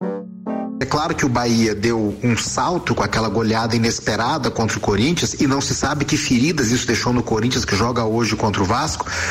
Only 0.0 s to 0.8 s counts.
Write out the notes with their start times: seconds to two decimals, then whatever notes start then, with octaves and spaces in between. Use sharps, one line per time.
0.01 G2 F#3 A3
0.47 E3 G3 A3 C4 D#4 G4